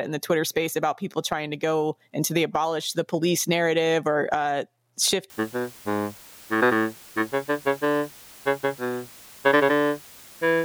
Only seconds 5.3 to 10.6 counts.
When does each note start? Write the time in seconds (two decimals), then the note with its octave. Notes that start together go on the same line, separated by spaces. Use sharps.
5.38 A2
5.54 B2
5.87 G#2
6.51 A2
6.62 B2
6.71 A2
7.17 A2
7.33 C#3
7.49 D3
7.66 C#3
7.82 D3
8.46 C#3
8.63 C#3
8.80 B2
9.45 C#3
9.53 D3
9.61 C#3
9.69 D3
10.42 E3